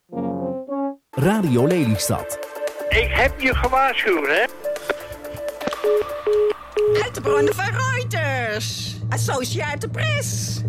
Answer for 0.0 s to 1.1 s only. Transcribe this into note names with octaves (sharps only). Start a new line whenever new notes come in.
F#2 C#3 F3 A#3
C4
C#4